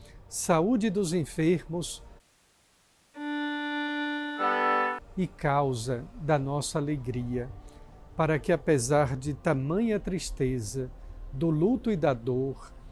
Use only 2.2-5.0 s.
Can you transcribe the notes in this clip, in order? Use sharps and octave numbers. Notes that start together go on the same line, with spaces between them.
D4
G3 B3 A4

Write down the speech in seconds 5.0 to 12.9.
e causa da nossa alegria para que, apesar de tamanha tristeza, do luto e da dor,